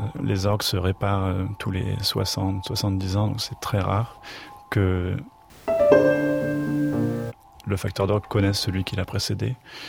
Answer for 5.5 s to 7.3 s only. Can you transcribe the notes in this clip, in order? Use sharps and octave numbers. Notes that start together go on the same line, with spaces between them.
E5
D5
D3 C5
D4
D3
D3
A#2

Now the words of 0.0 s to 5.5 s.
les orgues se réparent euh, tous les 60-70 ans, donc c'est très rare que